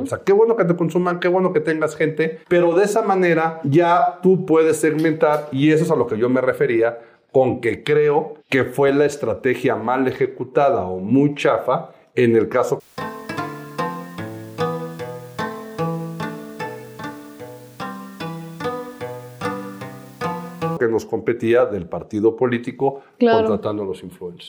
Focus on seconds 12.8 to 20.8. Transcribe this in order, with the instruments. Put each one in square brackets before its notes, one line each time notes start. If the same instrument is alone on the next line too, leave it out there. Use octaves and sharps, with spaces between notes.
[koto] A3 C4
E4
D3 F4
F3 C4
A2
E3 B3
B2
A3 C4
E3
A3 D4
B2 A4
A3 D4
B2
G3 C4
E3 B4
B3 D4
B2
G3 B3 D4
C3
F3 B3
E3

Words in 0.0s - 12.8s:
O sea, qué bueno que te consuman, qué bueno que tengas gente. Pero de esa manera ya tú puedes segmentar y eso es a lo que yo me refería con que creo que fue la estrategia mal ejecutada o muy chafa en el caso